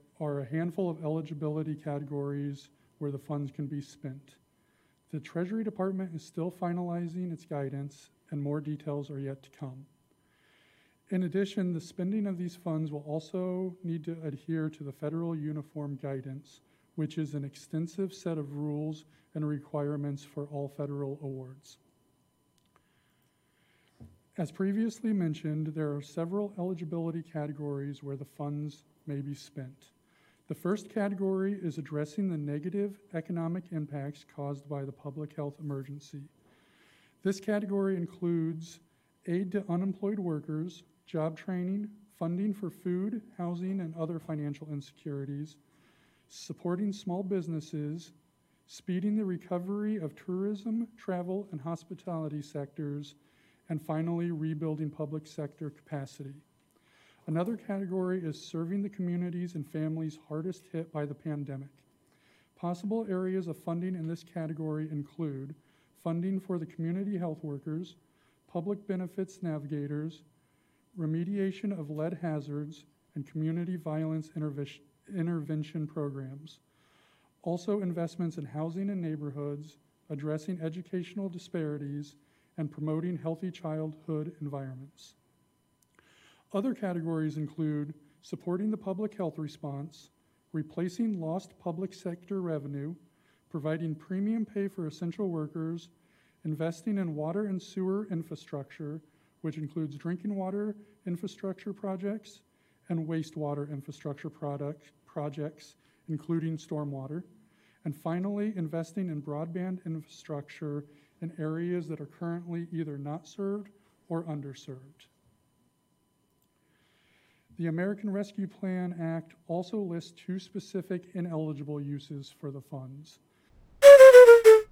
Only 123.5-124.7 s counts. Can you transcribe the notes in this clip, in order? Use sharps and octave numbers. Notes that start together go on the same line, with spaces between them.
C#5
C5
B4
A#4
A4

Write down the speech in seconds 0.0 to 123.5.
are a handful of eligibility categories where the funds can be spent. The Treasury Department is still finalizing its guidance, and more details are yet to come. In addition, the spending of these funds will also need to adhere to the federal uniform guidance, which is an extensive set of rules and requirements for all federal awards. As previously mentioned, there are several eligibility categories where the funds may be spent. The first category is addressing the negative economic impacts caused by the public health emergency. This category includes aid to unemployed workers, job training, funding for food, housing, and other financial insecurities, supporting small businesses, speeding the recovery of tourism, travel, and hospitality sectors, and finally, rebuilding public sector capacity. Another category is serving the communities and families hardest hit by the pandemic. Possible areas of funding in this category include funding for the community health workers, public benefits navigators, remediation of lead hazards, and community violence intervention programs. Also, investments in housing and neighborhoods, addressing educational disparities, and promoting healthy childhood environments. Other categories include supporting the public health response, replacing lost public sector revenue, providing premium pay for essential workers, investing in water and sewer infrastructure, which includes drinking water infrastructure projects and wastewater infrastructure product, projects, including stormwater, and finally, investing in broadband infrastructure in areas that are currently either not served or underserved. The American Rescue Plan Act also lists two specific ineligible uses for the funds.